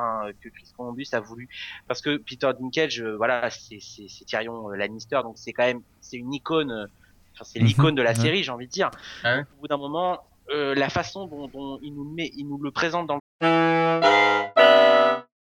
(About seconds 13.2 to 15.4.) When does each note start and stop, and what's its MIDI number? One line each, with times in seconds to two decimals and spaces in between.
13.42 13.96 52
14.02 14.40 44
14.02 14.40 71
14.02 14.40 77
14.57 15.12 48
14.57 15.12 59
14.57 15.12 62
14.57 15.12 76